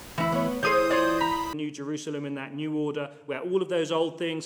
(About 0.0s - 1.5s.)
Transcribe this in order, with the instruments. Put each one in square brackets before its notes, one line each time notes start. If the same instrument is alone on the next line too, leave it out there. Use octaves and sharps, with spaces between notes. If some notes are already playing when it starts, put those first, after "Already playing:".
[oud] D2 [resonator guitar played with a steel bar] E3 E4
[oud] B3 C#5
[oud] E3 [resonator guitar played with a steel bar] G#4 A4 C#5 [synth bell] C5 D#6 G6
[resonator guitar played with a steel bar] F4 C#5 D5
[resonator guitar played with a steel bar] A#5 [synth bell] B5